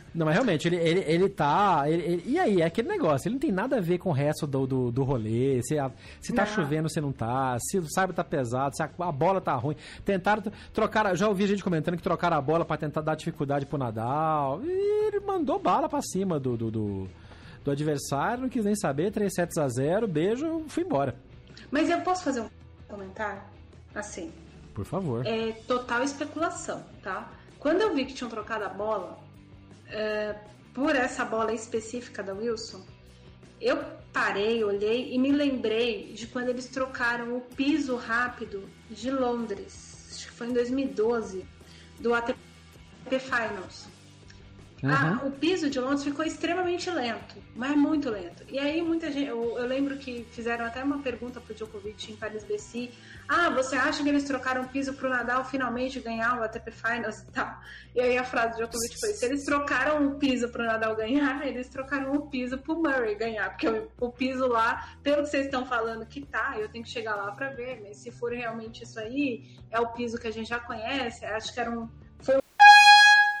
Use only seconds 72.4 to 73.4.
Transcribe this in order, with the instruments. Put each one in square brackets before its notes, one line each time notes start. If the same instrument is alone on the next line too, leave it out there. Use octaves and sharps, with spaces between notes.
[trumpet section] G#5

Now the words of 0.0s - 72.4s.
Não, mas realmente, ele, ele, ele tá. Ele, ele, e aí, é aquele negócio, ele não tem nada a ver com o resto do, do, do rolê. Se, a, se tá não. chovendo, se não tá. Se o saibro tá pesado, se a, a, bola tá ruim. Tentaram trocar. Já ouvi gente comentando que trocaram a bola para tentar dar dificuldade pro Nadal. E ele mandou bala para cima do, do, do, do, adversário, não quis nem saber. 3 sets a 0, beijo, fui embora. Mas eu posso fazer um comentário? Assim. Por favor. É total especulação, tá? Quando eu vi que tinham trocado a bola, é, por essa bola específica da Wilson, eu parei, olhei e me lembrei de quando eles trocaram o piso rápido de Londres, acho que foi em 2012, do ATP Finals. Uhum. Ah, o piso de Londres ficou extremamente lento, mas muito lento. E aí muita gente, eu, eu lembro que fizeram até uma pergunta pro Djokovic em Paris BC. Ah, você acha que eles trocaram o piso pro Nadal finalmente ganhar o ATP Finals e tal? E aí a frase do Djokovic foi: se eles trocaram o piso pro Nadal ganhar, eles trocaram o piso pro Murray ganhar, porque o, o piso lá, pelo que vocês estão falando que tá, eu tenho que chegar lá para ver, mas se for realmente isso aí, é o piso que a gente já conhece, acho que era um foi